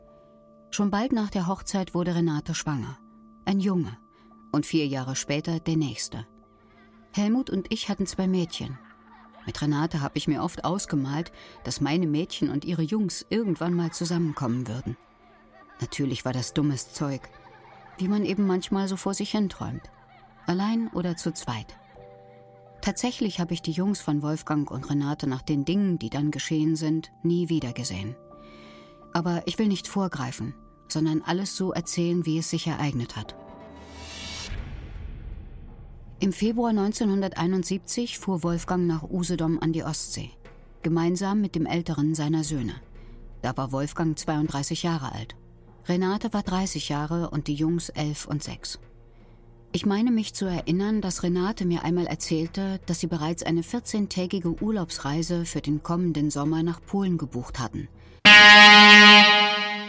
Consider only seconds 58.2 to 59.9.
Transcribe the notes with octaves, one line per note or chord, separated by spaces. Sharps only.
G#3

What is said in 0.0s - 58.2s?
Schon bald nach der Hochzeit wurde Renate schwanger. Ein Junge. Und vier Jahre später der nächste. Helmut und ich hatten zwei Mädchen, mit Renate habe ich mir oft ausgemalt, dass meine Mädchen und ihre Jungs irgendwann mal zusammenkommen würden. Natürlich war das dummes Zeug. wie man eben manchmal so vor sich hinträumt. Allein oder zu zweit. Tatsächlich habe ich die Jungs von Wolfgang und Renate nach den Dingen, die dann geschehen sind, nie wieder gesehen. Aber ich will nicht vorgreifen, sondern alles so erzählen, wie es sich ereignet hat. Im Februar 1971 fuhr Wolfgang nach Usedom an die Ostsee, gemeinsam mit dem älteren seiner Söhne. Da war Wolfgang 32 Jahre alt. Renate war 30 Jahre und die Jungs 11 und 6. Ich meine mich zu erinnern, dass Renate mir einmal erzählte, dass sie bereits eine 14-tägige Urlaubsreise für den kommenden Sommer nach Polen gebucht hatten